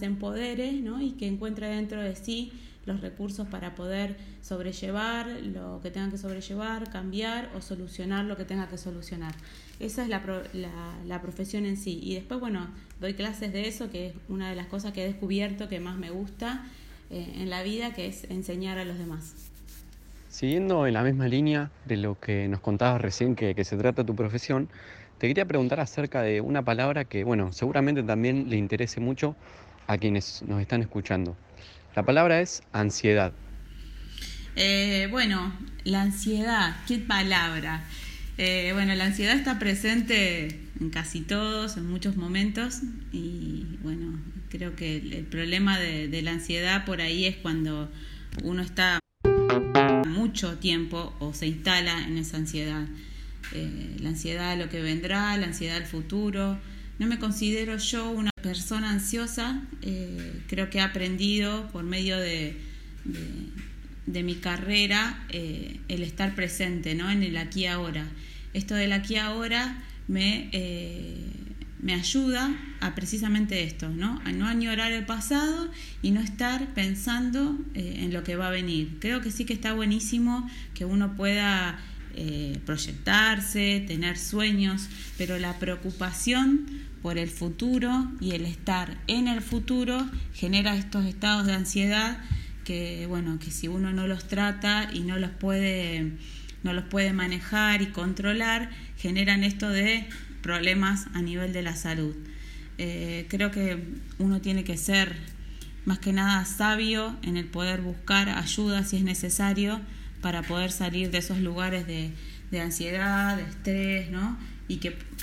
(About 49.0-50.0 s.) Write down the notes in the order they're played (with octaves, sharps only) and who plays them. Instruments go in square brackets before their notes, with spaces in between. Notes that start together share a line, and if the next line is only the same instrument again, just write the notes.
[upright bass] A#2 [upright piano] G4
[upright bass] A#2
B2
B2
[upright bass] C#3 [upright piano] G#4
[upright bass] C3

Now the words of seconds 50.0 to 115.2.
mucho tiempo o se instala en esa ansiedad. Eh, la ansiedad de lo que vendrá, la ansiedad del futuro. No me considero yo una persona ansiosa, creo que he aprendido por medio de, de, mi carrera eh, el estar presente ¿no? en el aquí ahora. Esto del aquí ahora me, eh, me ayuda a precisamente esto, ¿no? a no añorar el pasado y no estar pensando eh, en lo que va a venir. Creo que sí que está buenísimo que uno pueda proyectarse, tener sueños, pero la preocupación por el futuro y el estar en el futuro genera estos estados de ansiedad que bueno, que si uno no los trata y no los puede, no los puede manejar y controlar, generan esto de problemas a nivel de la salud. Eh, creo que uno tiene que ser más que nada sabio en el poder buscar ayuda si es necesario para poder salir de esos lugares de, ansiedad, de estrés, ¿no? Y que